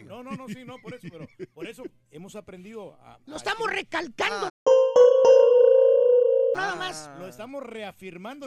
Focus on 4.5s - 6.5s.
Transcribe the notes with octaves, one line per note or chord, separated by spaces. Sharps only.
A#4 C5
B4 C#5
A#4 C5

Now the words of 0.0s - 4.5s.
no, no, no, sí, no, por eso, pero por eso hemos aprendido a... Lo a estamos recalcando Ah.